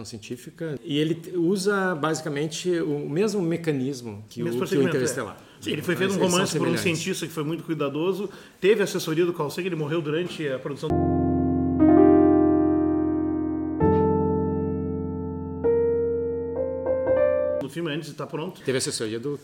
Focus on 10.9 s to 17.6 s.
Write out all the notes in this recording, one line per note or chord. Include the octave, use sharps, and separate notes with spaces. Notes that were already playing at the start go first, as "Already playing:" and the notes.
Already playing: F2 C3 D#3 F4
D#4
F4
G4
F2 D#3 G3 A4
A#4
C5
C5
C5
D5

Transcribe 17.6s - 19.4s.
do filme, antes de estar pronto. Teve assessoria do,